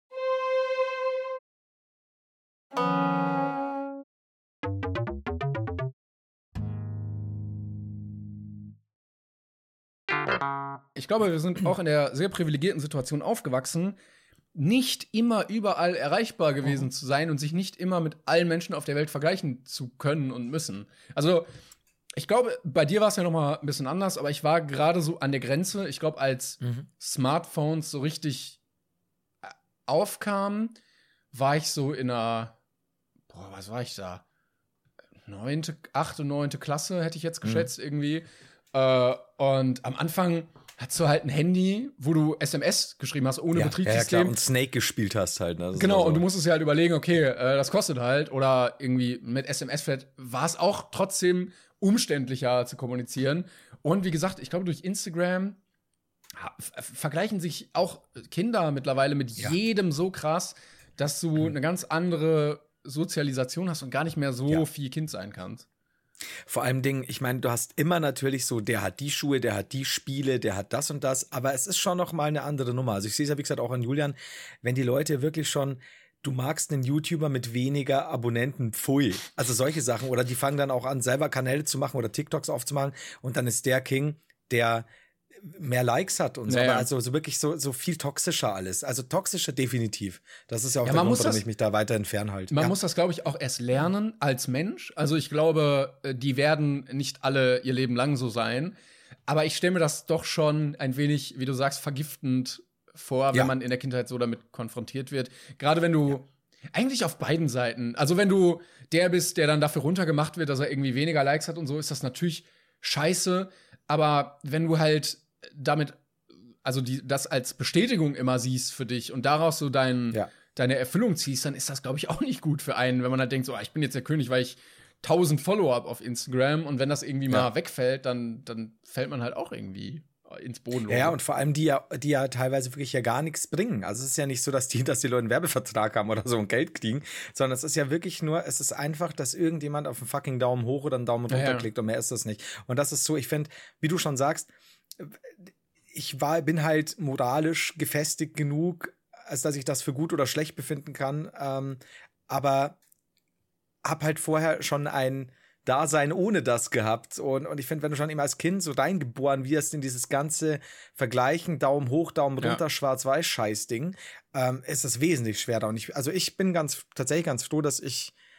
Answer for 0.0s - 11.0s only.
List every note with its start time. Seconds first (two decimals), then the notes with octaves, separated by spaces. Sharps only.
0.16 C5
2.77 D#3 F3 B3 C#4
4.63 G2
4.83 F#2
4.95 A#2
5.07 C#2
5.27 E2
5.41 C#3
5.55 A2
5.67 F2
5.79 C3
6.55 D#2 G#2
10.09 D3 F4 G4
10.27 B1 G3 G#3 C5
10.41 C#3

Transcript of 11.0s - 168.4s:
Ich glaube, wir sind auch in der sehr privilegierten Situation aufgewachsen, nicht immer überall erreichbar gewesen oh. zu sein und sich nicht immer mit allen Menschen auf der Welt vergleichen zu können und müssen. Also ich glaube, bei dir war es ja noch mal ein bisschen anders, aber ich war gerade so an der Grenze. Ich glaube, als mhm. Smartphones so richtig äh, aufkamen, war ich so in einer, boah, was war ich da? Neunte, achte, neunte Klasse hätte ich jetzt geschätzt mhm. irgendwie. Äh, und am Anfang hast du halt ein Handy, wo du SMS geschrieben hast ohne ja, Betriebssystem. Ja, klar. Und Snake gespielt hast halt. Ne? Genau, so. und du musstest ja halt überlegen, okay, äh, das kostet halt. Oder irgendwie mit SMS vielleicht war es auch trotzdem umständlicher zu kommunizieren. Und wie gesagt, ich glaube, durch Instagram vergleichen sich auch Kinder mittlerweile mit ja. jedem so krass, dass du eine ganz andere Sozialisation hast und gar nicht mehr so ja. viel Kind sein kannst. Vor allem Dingen, ich meine, du hast immer natürlich so, der hat die Schuhe, der hat die Spiele, der hat das und das, aber es ist schon noch eine andere Nummer. Also ich sehe es ja wie gesagt auch an Julian, wenn die Leute wirklich schon du magst einen YouTuber mit weniger Abonnenten, pfui. Also solche Sachen oder die fangen dann auch an selber Kanäle zu machen oder TikToks aufzumachen und dann ist der King, der mehr Likes hat und so, naja. aber also so wirklich so, so viel toxischer alles. Also toxischer definitiv. Das ist ja auch ja, der Grund, warum ich mich da weiter entfernen halte. Man ja. muss das, glaube ich, auch erst lernen als Mensch. Also ich glaube, äh, die werden nicht alle ihr Leben lang so sein. Aber ich stelle mir das doch schon ein wenig, wie du sagst, vergiftend vor, wenn ja. man in der Kindheit so damit konfrontiert wird. Gerade wenn du Eigentlich auf beiden Seiten. Also wenn du der bist, der dann dafür runtergemacht wird, dass er irgendwie weniger Likes hat und so, ist das natürlich scheiße. Aber wenn du halt damit, also die, das als Bestätigung immer siehst für dich und daraus so dein, ja. deine Erfüllung ziehst, dann ist das, glaube ich, auch nicht gut für einen, wenn man halt denkt, so, ah, ich bin jetzt der König, weil ich tausend Follower hab auf Instagram und wenn das irgendwie ja. mal wegfällt, dann, dann fällt man halt auch irgendwie ins Boden. Ja, und vor allem die ja, die ja teilweise wirklich ja gar nichts bringen. Also es ist ja nicht so, dass die, dass die Leute einen Werbevertrag haben oder so und Geld kriegen, sondern es ist ja wirklich nur, es ist einfach, dass irgendjemand auf einen fucking Daumen hoch oder einen Daumen runter ja, klickt und mehr ist das nicht. Und das ist so, ich finde, wie du schon sagst, ich war, bin halt moralisch gefestigt genug, als dass ich das für gut oder schlecht befinden kann. Ähm, aber hab halt vorher schon ein Dasein ohne das gehabt. Und, und ich finde, wenn du schon immer als Kind so reingeboren wirst in dieses ganze Vergleichen, Daumen hoch, Daumen runter, ja. Schwarz-Weiß-Scheiß-Ding, ähm, ist es wesentlich schwerer. Und ich, also ich bin ganz, tatsächlich ganz froh, dass ich